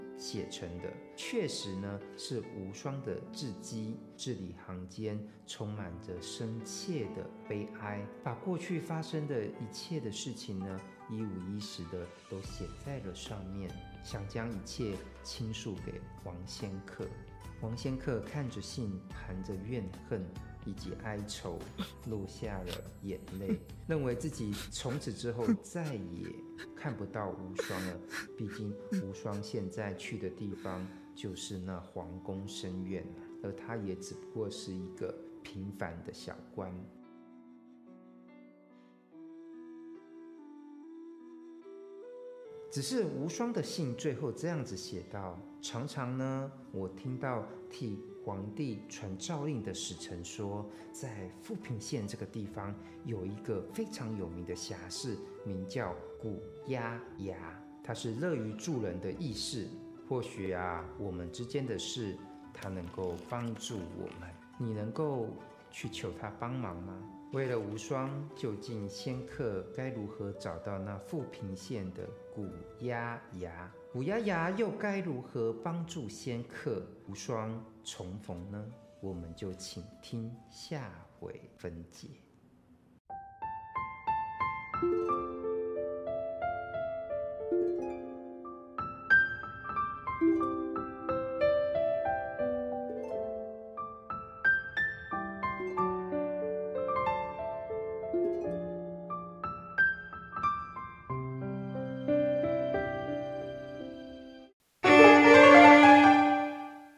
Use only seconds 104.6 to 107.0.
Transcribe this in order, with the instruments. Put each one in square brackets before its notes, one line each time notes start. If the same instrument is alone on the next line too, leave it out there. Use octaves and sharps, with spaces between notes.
[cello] D4 [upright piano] F#4
[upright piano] A4
G#4
[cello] D4 [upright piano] A#4
[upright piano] C5
C#5
F5
A5
G#5
G5